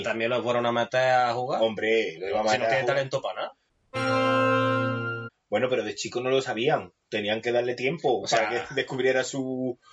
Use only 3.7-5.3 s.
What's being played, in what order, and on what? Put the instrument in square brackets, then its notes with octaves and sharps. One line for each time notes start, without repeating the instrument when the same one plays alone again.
[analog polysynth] A#2 F6 [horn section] C4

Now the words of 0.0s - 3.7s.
también lo fueron a meter a jugar. Hombre, lo iba a si no tiene jugar. talento para nada.